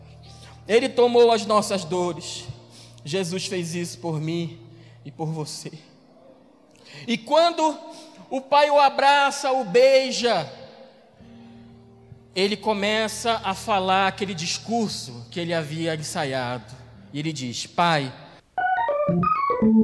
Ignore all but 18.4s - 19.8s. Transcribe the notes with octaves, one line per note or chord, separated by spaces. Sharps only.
F#5
A#5
D5
F3
D#6
C#6
B4
A3